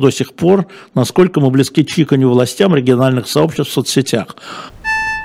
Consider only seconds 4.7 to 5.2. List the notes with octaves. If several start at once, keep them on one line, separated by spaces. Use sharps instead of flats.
A5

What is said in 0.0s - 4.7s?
до сих пор, насколько мы близки чиканью властям региональных сообществ в соцсетях.